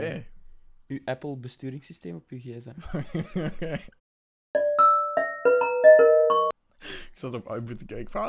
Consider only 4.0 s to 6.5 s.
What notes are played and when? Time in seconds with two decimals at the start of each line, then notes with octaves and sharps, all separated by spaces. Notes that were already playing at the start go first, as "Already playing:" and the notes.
4.55 D5
4.79 E6
5.17 E5
5.45 B4
5.61 A#5
5.84 D#5
5.99 A#4
6.30 C#6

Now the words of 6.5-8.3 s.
Ik zat op iBoot te kijken van...